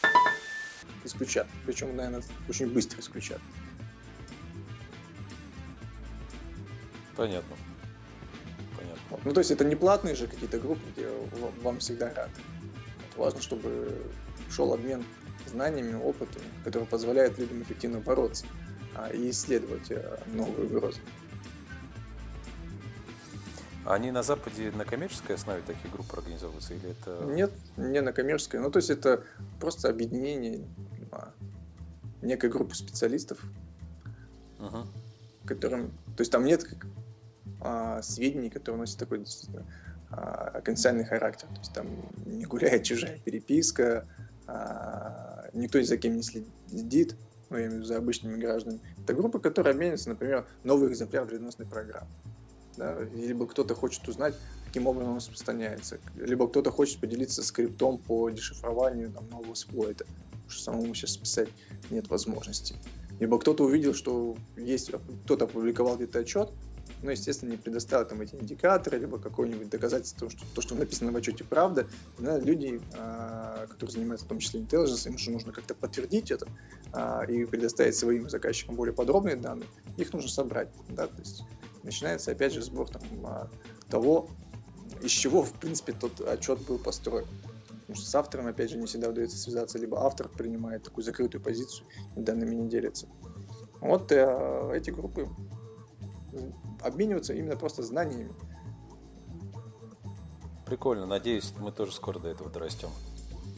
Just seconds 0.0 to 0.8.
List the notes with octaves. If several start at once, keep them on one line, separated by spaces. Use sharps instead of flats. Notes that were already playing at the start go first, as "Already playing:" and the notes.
A6
B5
A6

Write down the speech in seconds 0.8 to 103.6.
исключат. Причем, наверное, очень быстро исключат. Понятно. Понятно. Вот. Ну, то есть это не платные же какие-то группы, где вам всегда рады. Вот важно, чтобы шел обмен знаниями, опытом, который позволяет людям эффективно бороться а, и исследовать э, новые угрозы. Они на Западе на коммерческой основе такие группы организовываются или это... Нет, не на коммерческой. Ну, то есть это просто объединение а, некой группы специалистов, uh-huh. которым... То есть там нет а, сведений, которые носят такой действительно а, конфиденциальный характер. То есть там не гуляет чужая переписка, а, никто ни за кем не следит, ну, я имею в виду за обычными гражданами. Это группа, которая обменивается, например, новый экземпляр вредоносной программы. Да? Либо кто-то хочет узнать, каким образом он распространяется. Либо кто-то хочет поделиться скриптом по дешифрованию там, нового сплойта, что самому сейчас писать нет возможности. Либо кто-то увидел, что есть, кто-то опубликовал где-то отчет, но, естественно, не предоставил там эти индикаторы, либо какое-нибудь доказательство, что то, что написано в отчете, правда. Да, люди, а, которые занимаются в том числе intelligence, им же нужно как-то подтвердить это а, и предоставить своим заказчикам более подробные данные. Их нужно собрать. Да, то есть начинается опять же сбор там, а, того, из чего, в принципе, тот отчет был построен. Потому что с автором, опять же, не всегда удается связаться, либо автор принимает такую закрытую позицию и данными не делится. Вот э, эти группы обмениваются именно просто знаниями. прикольно. Надеюсь, мы тоже скоро до этого дорастем.